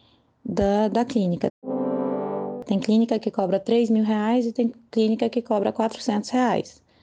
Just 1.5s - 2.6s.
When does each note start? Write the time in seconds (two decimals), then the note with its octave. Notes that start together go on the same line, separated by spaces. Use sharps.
1.65 E2 D3 G3 B3 C4
2.25 B3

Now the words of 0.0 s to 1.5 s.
da, da clínica.